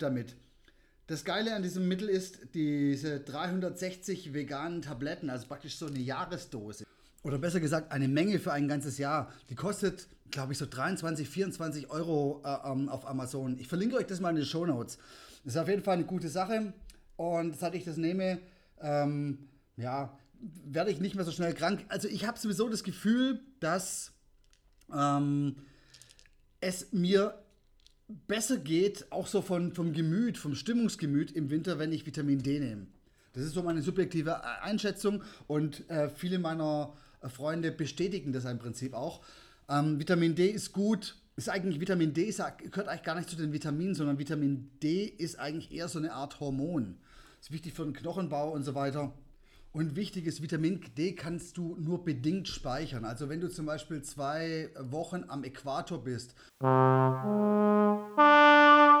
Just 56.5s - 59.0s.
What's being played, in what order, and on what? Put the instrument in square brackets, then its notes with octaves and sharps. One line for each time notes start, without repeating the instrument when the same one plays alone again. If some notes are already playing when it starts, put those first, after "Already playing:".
[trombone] C3
G#3
D4